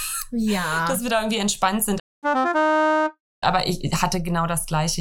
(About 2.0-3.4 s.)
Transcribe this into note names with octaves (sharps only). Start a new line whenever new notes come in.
D4
C4
F4
D#4